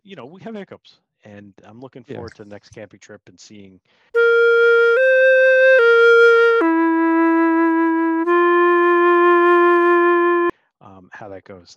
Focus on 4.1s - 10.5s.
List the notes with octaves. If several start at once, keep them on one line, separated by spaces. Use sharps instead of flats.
A#4
C5
A#4
E4
F4